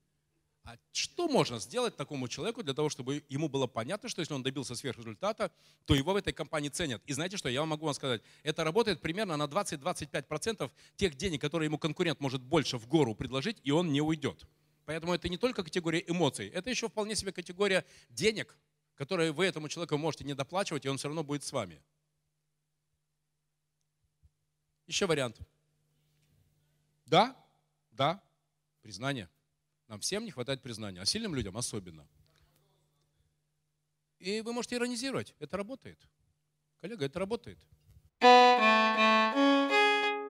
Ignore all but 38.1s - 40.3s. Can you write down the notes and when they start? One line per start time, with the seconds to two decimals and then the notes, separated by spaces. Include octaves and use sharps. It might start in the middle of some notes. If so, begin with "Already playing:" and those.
38.22 B3
38.60 A3
38.97 A3
39.35 C#4
39.71 G#4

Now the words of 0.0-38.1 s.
А что можно сделать такому человеку для того, чтобы ему было понятно, что если он добился сверхрезультата, то его в этой компании ценят? И знаете что, я могу вам сказать, это работает примерно на 20-25% тех денег, которые ему конкурент может больше в гору предложить, и он не уйдет. Поэтому это не только категория эмоций, это еще вполне себе категория денег, которые вы этому человеку можете не доплачивать, и он все равно будет с вами. Еще вариант. Да, да, признание– нам всем не хватает признания, а сильным людям особенно. И вы можете иронизировать. Это работает. Коллега, это работает.